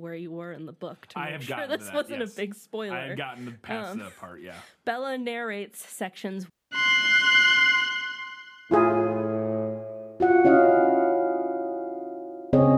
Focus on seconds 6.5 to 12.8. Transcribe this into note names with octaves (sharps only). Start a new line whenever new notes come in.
C6 F#6
A2 E4 F4 G#4
F4 F#4 F#5
C#4 E4 D#5 F5
C#3 C4 G#4 C#5 D#5